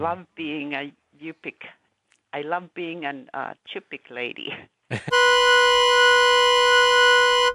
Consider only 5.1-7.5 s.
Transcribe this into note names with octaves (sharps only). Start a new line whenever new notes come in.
B4 C6 F#6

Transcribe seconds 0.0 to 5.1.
love being a Yupik. I love being a uh, Cup'ik lady.